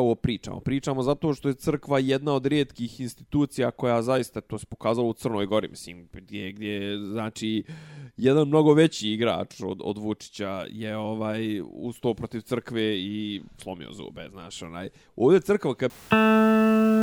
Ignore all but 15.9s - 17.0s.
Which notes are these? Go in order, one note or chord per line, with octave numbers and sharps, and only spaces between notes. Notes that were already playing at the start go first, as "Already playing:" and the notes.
A3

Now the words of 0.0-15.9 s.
ovo pričamo? Pričamo zato što je crkva jedna od rijetkih institucija koja zaista, to se pokazalo u Crnoj Gori, mislim, gdje, gdje znači, jedan mnogo veći igrač od, od Vučića je ovaj ustao protiv crkve i slomio zube, znaš, onaj. Ovdje crkva, kad